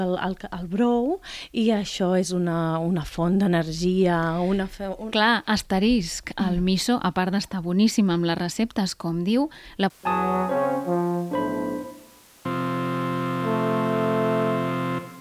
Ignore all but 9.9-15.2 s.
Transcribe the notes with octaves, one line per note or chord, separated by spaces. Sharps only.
E2 F#3 G#5 A5 D#6
C#3 C4 C#4 C5
F3
B1 A2 D4 C5 B5
C3 F3 C4
A3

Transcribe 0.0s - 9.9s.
el, el, el brou i això és una, una font d'energia, una... Fe, un... Clar, asterisc, el miso, a part d'estar boníssim amb les receptes, com diu, la